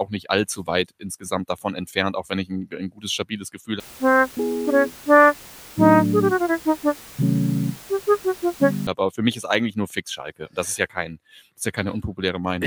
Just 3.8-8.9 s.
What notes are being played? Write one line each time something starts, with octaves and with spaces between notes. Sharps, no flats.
C4
B3 E4 G#4
D4
C#4
D4
A2 F#3 A3 D4 D#4
G#4
G4
F#4
F4
E4
D#4
D4
C3 D#3 F#3 A3 C#4
G4
G#4
F#4
F4
D3 G3 B3 C#4